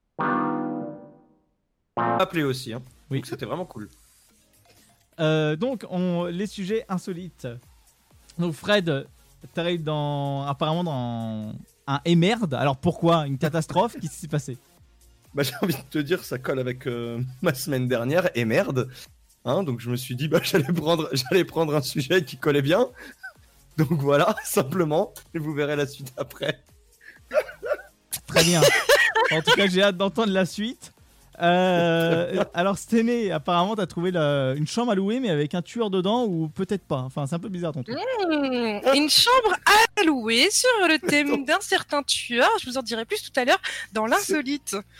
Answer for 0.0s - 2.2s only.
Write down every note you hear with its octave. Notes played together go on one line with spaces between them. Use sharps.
D#3 G3 B3 D4 F4
A#2 F3 A3 C4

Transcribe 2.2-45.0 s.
appeler aussi. Hein. oui. Donc c'était vraiment cool. euh, donc on, les sujets insolites. Donc Fred, t'arrives dans apparemment dans un émerde. Alors pourquoi? Une catastrophe? Qu'est-ce qui s'est passé? Bah, j'ai envie de te dire, ça colle avec euh, ma semaine dernière, et merde. Hein, donc je me suis dit, bah, j'allais prendre, j'allais prendre un sujet qui collait bien. Donc voilà, simplement, et vous verrez la suite après. Très bien. en tout cas, j'ai hâte d'entendre la suite. Euh, alors Sténé, apparemment t'as trouvé la- une chambre à louer mais avec un tueur dedans ou peut-être pas? Enfin c'est un peu bizarre ton truc. Hmm, une chambre à louer sur le thème d'un certain tueur. Je vous en dirai plus tout à l'heure dans l'insolite.